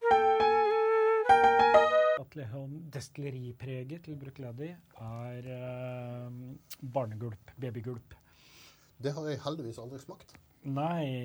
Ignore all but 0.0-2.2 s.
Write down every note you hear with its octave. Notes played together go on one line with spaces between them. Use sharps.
A#4
A4 G5
G#5
G#4
A4
B4
A#4 G5
G5
G#5
D#5
B4